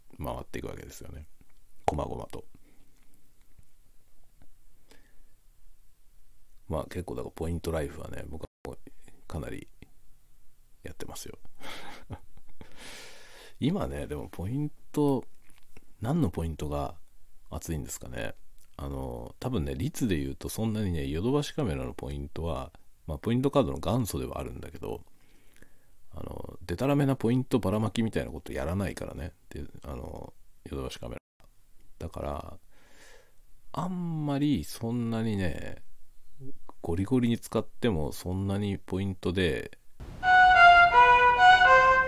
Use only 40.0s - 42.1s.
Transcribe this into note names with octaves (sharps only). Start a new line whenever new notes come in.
F#5
F5
B4
F#5
C5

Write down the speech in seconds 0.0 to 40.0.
回っていくわけですよね。こまごまと。まあ結構だからポイントライフはね、僕はかなりやってますよ。今ね、でもポイント何のポイントが熱いんですかね。あの、多分ね、率で言うとそんなにね、ヨドバシカメラのポイントは、まあ、ポイントカードの元祖ではあるんだけど、あの、デタラメなポイントばらまきみたいなことやらないからね。で、あの、ヨドバシカメラ。だから、あんまりそんなにね、ゴリゴリに使ってもそんなにポイントで